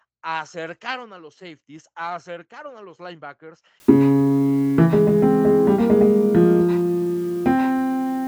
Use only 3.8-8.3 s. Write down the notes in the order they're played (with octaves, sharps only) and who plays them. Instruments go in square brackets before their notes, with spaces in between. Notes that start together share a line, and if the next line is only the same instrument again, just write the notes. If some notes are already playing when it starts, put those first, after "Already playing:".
[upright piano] C#3
E3
G#3
G#3
C4
G#3
G3
A#3
G#3
G#3
F3
C4